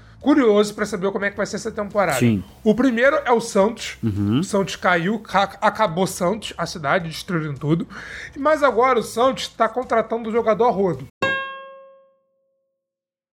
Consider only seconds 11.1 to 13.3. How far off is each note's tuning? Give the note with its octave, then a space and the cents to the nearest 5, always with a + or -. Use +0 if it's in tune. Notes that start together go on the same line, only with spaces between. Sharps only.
C#5 -45